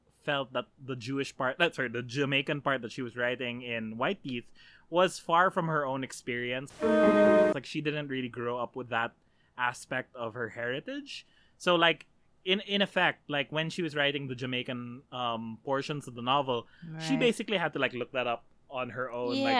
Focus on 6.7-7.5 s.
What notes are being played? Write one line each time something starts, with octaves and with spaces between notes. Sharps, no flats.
A3 D#4
G#3
F#3